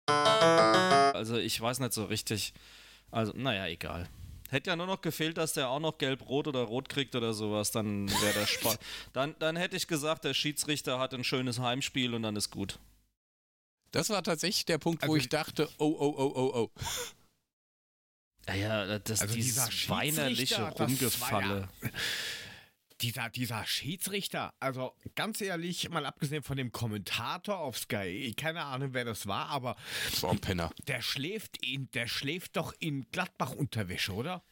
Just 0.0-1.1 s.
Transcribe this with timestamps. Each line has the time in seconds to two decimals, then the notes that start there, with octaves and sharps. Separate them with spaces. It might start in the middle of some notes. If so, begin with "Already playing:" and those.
0.08 D3
0.26 A3
0.41 E3
0.58 A2
0.74 F#3
0.91 C#3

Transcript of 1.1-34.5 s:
Also ich weiß nicht so richtig. Also, naja, egal. Hätte ja nur noch gefehlt, dass der auch noch gelb-rot oder rot kriegt oder sowas, dann wäre der Spaß. dann, dann hätte ich gesagt, der Schiedsrichter hat ein schönes Heimspiel und dann ist gut. Das war tatsächlich der Punkt, wo Also- ich dachte, oh, oh, oh, oh, oh. Ja, ja, das Also dieses weinerliche das Rumgefalle. Dieser, dieser Schiedsrichter, also ganz ehrlich, mal abgesehen von dem Kommentator auf Sky, keine Ahnung, wer das war, aber Das war ein Penner. der schläft in, der schläft doch in Gladbach-Unterwäsche, oder?